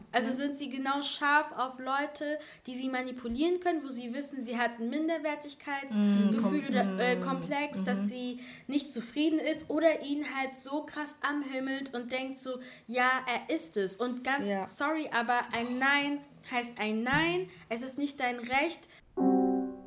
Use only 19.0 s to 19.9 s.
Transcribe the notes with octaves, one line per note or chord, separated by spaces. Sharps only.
G3 C4 F#4